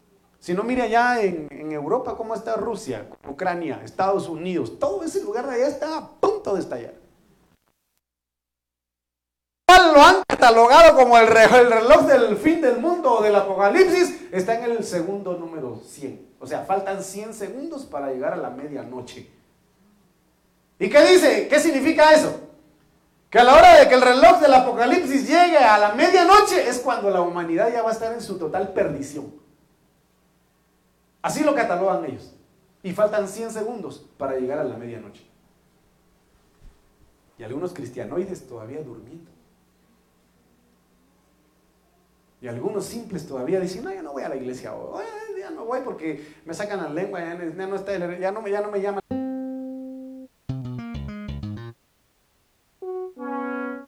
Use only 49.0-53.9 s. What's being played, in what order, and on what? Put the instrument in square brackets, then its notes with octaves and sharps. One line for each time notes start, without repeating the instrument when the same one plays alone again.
[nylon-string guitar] C4
[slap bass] C3
B2
A#3
C#2
G#3
C#2
G#2
A#2
[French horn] F#4
[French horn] B3 [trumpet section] C#4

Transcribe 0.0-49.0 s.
Si no, mire allá en, en, Europa cómo está Rusia, Ucrania, Estados Unidos, todo ese lugar de allá está a punto de estallar lo han catalogado como el reloj del fin del mundo o del apocalipsis, está en el segundo número 100. O sea, faltan 100 segundos para llegar a la medianoche. ¿Y qué dice? ¿Qué significa eso? Que a la hora de que el reloj del apocalipsis llegue a la medianoche es cuando la humanidad ya va a estar en su total perdición. Así lo catalogan ellos. Y faltan 100 segundos para llegar a la medianoche. Y algunos cristianoides todavía durmiendo. Y algunos simples todavía dicen, no, yo no voy a la iglesia, o ya no voy porque me sacan la lengua, ya no, está, ya, no me, llama